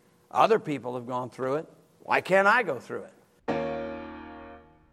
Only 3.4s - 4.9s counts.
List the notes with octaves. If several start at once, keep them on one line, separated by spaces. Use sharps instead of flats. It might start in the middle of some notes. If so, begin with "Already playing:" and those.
D#2 D#3 A#3 C#4 F4